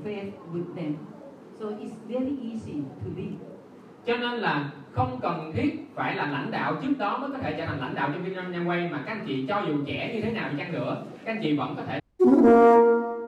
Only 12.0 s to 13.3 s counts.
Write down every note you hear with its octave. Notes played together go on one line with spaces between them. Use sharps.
F#4
B3
C#4
E4
A#3